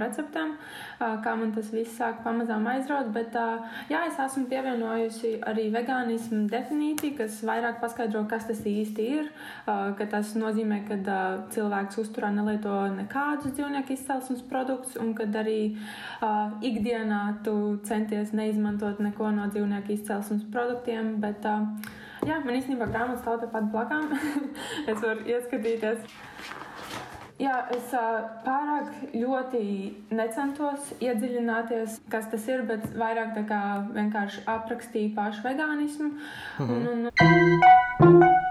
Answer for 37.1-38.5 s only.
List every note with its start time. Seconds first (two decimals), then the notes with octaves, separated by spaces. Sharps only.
37.17 E3 F4 B5 G6 B6 C7
37.62 F#5 B5
38.00 D3 E3 F4
38.21 F#5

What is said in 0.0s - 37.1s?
receptēm, uh, kā man tas viss sāk pamazām aizraut. Bet uh, jā, es esmu pievienojusi arī vegānismu definīciju, kas vairāk paskaidro, kas tas īsti ir. Ka tas nozīmē, ka cilvēks uzturā nelieto nekādus dzīvnieku izcelsmes produktus un kad arī ikdienā tu centies neizmantot neko no dzīvnieku izcelsmes produktiem. Bet, Bet, uh, jā, man īstenībā grāmatas stāv tepat blakām. es varu ieskatīties. Jā, es pārāk ļoti necentos iedziļināties, kas tas ir, bet vairāk vienkārši aprakstīju pašu vegānismu. -hmm. un, un,